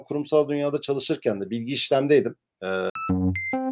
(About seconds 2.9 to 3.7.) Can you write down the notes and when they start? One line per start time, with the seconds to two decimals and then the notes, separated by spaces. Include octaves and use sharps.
2.95 E6
3.09 F#2
3.36 C7
3.53 C4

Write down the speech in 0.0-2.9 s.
Kurumsal dünyada çalışırken de bilgi işlemdeydim. Ee,